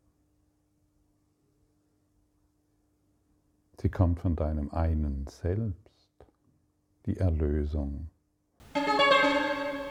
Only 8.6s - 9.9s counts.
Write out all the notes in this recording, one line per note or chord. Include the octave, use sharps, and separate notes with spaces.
C#4
G#4
C#5
C5
C#4